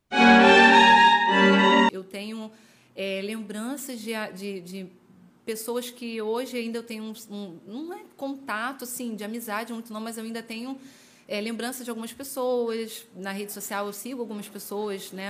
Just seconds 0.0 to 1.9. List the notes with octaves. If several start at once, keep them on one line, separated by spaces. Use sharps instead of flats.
G3 A#3 C#4 F#5 G#5
G5 A5
G#5 A#5
G3 A#3 C#4 A5 B5
A#5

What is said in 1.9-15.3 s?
Eu tenho é, lembranças de, de, de, pessoas que hoje ainda eu tenho um, um, não é contato, assim, de amizade muito não, mas eu ainda tenho é, lembrança de algumas pessoas. Na rede social eu sigo algumas pessoas, né?